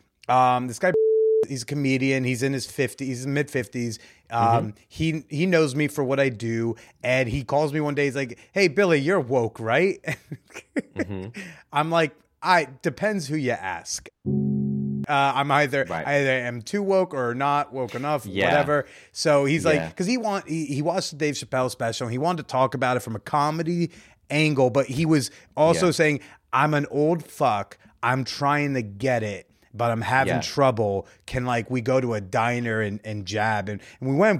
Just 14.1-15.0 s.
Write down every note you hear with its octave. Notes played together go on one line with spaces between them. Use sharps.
F#2 C#3 G#3 C4 F#4